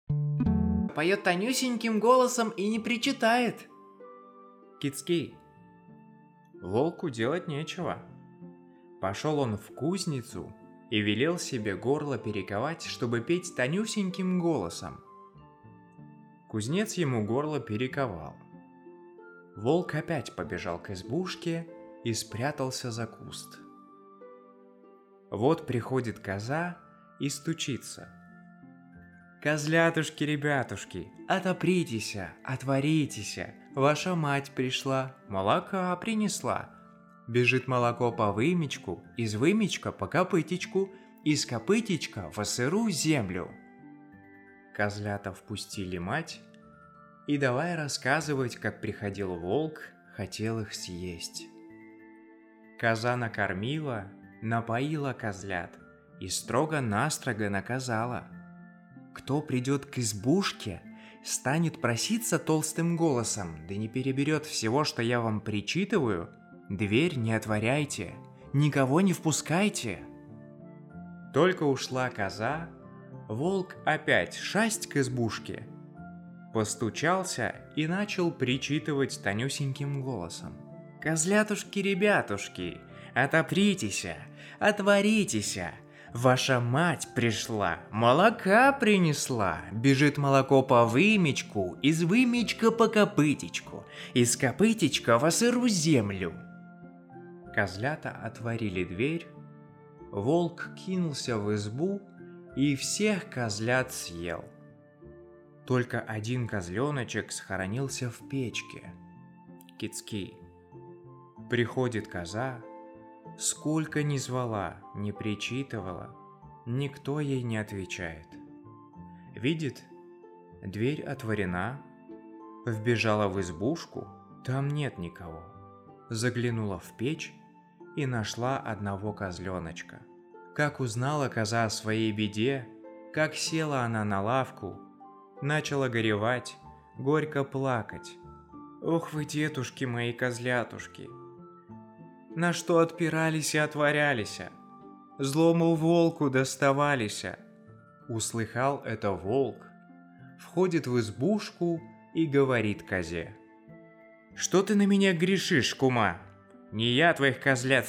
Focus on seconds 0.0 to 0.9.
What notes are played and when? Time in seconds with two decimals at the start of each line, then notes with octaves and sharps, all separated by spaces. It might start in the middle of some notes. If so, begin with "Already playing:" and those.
0.10 D3
0.40 B3
0.46 E2 F#3 A3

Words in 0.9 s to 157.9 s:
поет тонюсеньким голосом и не причитает. Кицкий. Волку делать нечего. Пошел он в кузницу и велел себе горло перековать, чтобы петь тонюсеньким голосом. Кузнец ему горло перековал. Волк опять побежал к избушке и спрятался за куст. Вот приходит коза и стучится. «Козлятушки, ребятушки, отопритесь, отворитесь, ваша мать пришла, молока принесла». Бежит молоко по вымечку, из вымечка по копытечку, из копытечка в сыру землю– Козлята впустили мать и давай рассказывать, как приходил волк, хотел их съесть. Коза накормила, напоила козлят и строго-настрого наказала. Кто придет к избушке, станет проситься толстым голосом, да не переберет всего, что я вам причитываю, дверь не отворяйте, никого не впускайте. Только ушла коза, волк опять шасть к избушке. Постучался и начал причитывать тонюсеньким голосом. «Козлятушки-ребятушки, отопритесь, отворитесь, Ваша мать пришла, молока принесла, бежит молоко по вымечку, из вымечка по копытечку, из копытечка в сыру землю. Козлята отворили дверь, волк кинулся в избу и всех козлят съел. Только один козленочек схоронился в печке. Кицкий. Приходит коза, сколько ни звала, не причитывала, никто ей не отвечает. Видит, дверь отворена, вбежала в избушку, там нет никого. Заглянула в печь и нашла одного козленочка– как узнала коза о своей беде, как села она на лавку, начала горевать, горько плакать. Ох вы, детушки мои козлятушки! На что отпирались и отворялись, злому волку доставались. Услыхал это волк, входит в избушку и говорит козе. «Что ты на меня грешишь, кума? Не я твоих козлят